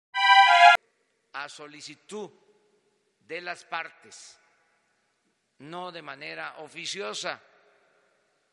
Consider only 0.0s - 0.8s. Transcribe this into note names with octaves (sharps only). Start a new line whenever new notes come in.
G5 B5
F5 G#5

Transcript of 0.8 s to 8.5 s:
a solicitud de las partes, no de manera oficiosa.